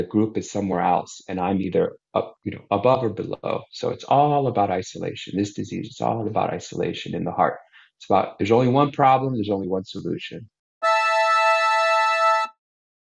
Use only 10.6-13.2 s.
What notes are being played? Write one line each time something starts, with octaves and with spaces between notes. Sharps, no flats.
E5 A5 E6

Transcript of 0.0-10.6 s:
the group is somewhere else, and I'm either up, you know, above or below. So it's all about isolation. This disease is all about isolation in the heart. It's about there's only one problem, there's only one solution: